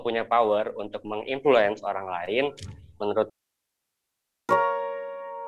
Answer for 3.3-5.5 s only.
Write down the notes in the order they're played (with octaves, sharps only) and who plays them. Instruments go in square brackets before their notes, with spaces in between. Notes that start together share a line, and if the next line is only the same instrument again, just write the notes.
[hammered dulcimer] A#4 C#5 A#5